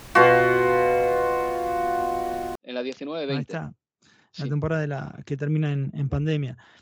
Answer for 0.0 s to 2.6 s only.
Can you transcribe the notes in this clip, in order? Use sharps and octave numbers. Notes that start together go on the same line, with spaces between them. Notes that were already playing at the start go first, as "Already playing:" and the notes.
B2 F4 F#4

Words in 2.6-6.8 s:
En la 19-20. Ahí está. La temporada de la, que termina en, en pandemia.